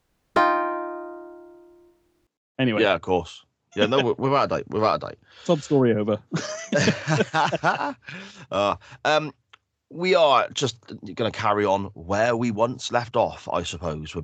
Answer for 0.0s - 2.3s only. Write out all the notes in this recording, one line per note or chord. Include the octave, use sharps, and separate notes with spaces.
D#4 F4 G5